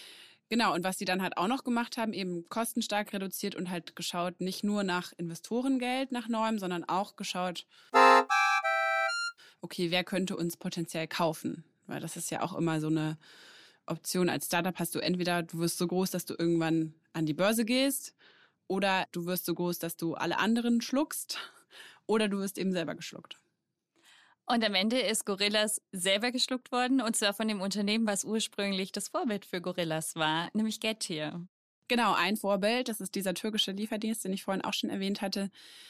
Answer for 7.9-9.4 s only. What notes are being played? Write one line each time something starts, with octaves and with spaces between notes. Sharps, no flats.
C4 G#4 A#4 F5 A5 E6
G5 G#5 D6 E6
E5 G5
F6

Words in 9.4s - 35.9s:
okay, wer könnte uns potenziell kaufen? Weil das ist ja auch immer so eine Option. Als Startup hast du entweder, du wirst so groß, dass du irgendwann an die Börse gehst, oder du wirst so groß, dass du alle anderen schluckst, oder du wirst eben selber geschluckt. Und am Ende ist Gorillas selber geschluckt worden, und zwar von dem Unternehmen, was ursprünglich das Vorbild für Gorillas war, nämlich Getir. Genau, ein Vorbild, das ist dieser türkische Lieferdienst, den ich vorhin auch schon erwähnt hatte.